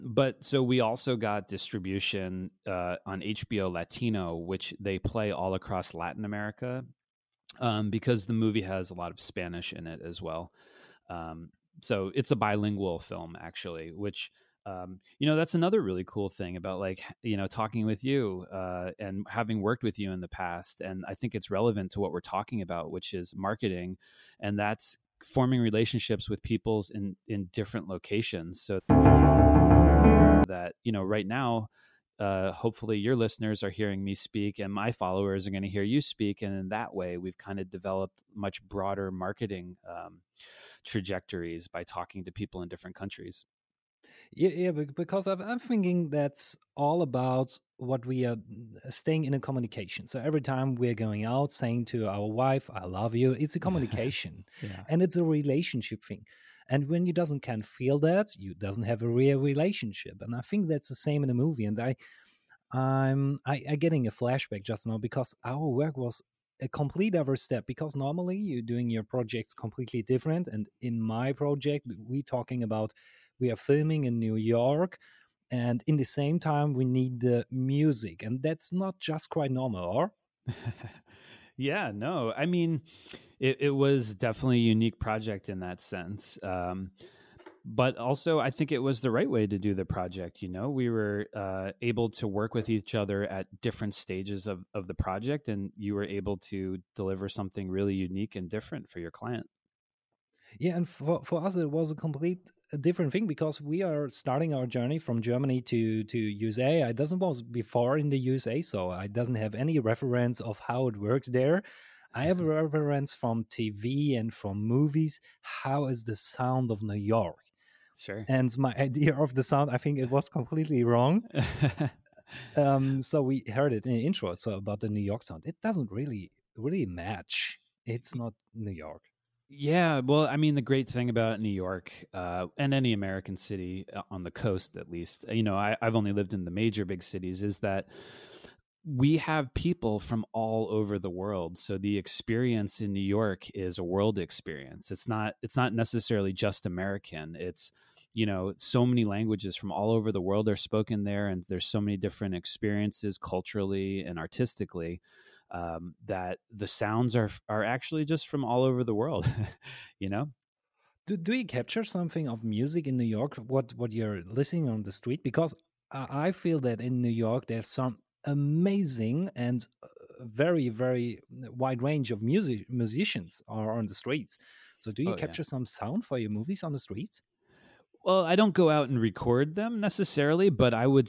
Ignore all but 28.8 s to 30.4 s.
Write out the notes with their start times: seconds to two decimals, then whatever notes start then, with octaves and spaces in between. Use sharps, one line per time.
28.89 D2 A3 C4
29.05 D2
29.23 D2
29.38 D2
29.54 D2 F3
29.71 D2
29.76 E3
29.87 D3
29.99 G#3
30.04 A3
30.20 D3 E3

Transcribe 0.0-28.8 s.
but so we also got distribution uh, on HBO Latino, which they play all across Latin America, um, because the movie has a lot of Spanish in it as well. Um, so it's a bilingual film, actually, which um, you know that's another really cool thing about like you know talking with you uh, and having worked with you in the past and i think it's relevant to what we're talking about which is marketing and that's forming relationships with people's in in different locations so